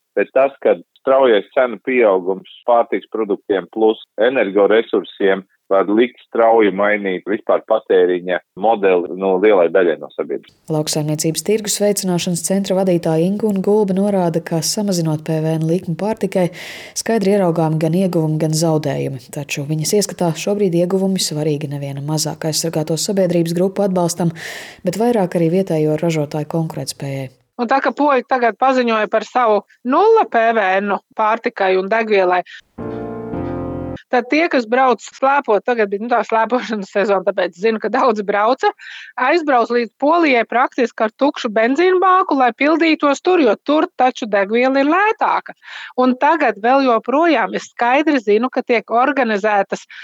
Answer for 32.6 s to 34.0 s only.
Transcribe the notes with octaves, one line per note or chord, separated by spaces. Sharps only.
A#1 A#2 A3 D4 F4
F1 F2 D3 F3 C4